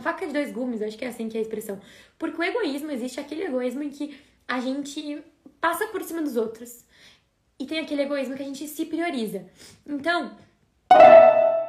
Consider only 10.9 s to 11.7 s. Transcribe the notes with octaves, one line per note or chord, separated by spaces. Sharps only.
D#5 E5 F#5 A5